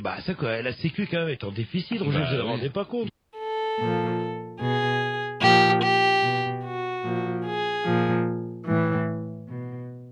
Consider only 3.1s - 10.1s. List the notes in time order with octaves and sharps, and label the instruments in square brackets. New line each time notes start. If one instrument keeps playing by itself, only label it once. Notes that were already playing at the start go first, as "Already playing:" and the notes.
[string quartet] A4
A#2 F3
B2 G#4
A#2 F3 G4
G4
B2
F#4
A#2 F3
G#4
A#2 F3
A2 E3
B2